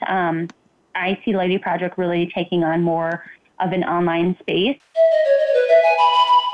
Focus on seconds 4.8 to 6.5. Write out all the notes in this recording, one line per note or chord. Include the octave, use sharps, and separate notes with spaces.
E5
D#5
C#5
D#5
C#5
B4
E5
G#5
B5
B5
B5